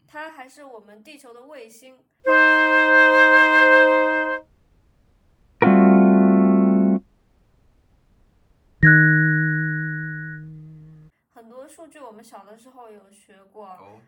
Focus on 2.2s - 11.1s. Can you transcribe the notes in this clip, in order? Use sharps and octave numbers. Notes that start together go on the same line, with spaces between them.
D#4 C5
G3 A3 C4 F4 F#4 A#4
D#3 F#6 G#6 A#6